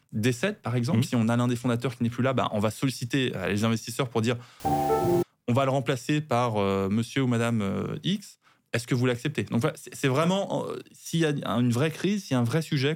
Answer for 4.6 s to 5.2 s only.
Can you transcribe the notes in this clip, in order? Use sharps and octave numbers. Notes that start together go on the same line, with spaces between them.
D2 G5
A4
C3 F3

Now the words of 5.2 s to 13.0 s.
on va le remplacer par euh, monsieur ou madame X. Est-ce que vous l'acceptez? Donc c'est vraiment s'il y a une vraie crise, s'il y a un vrai sujet,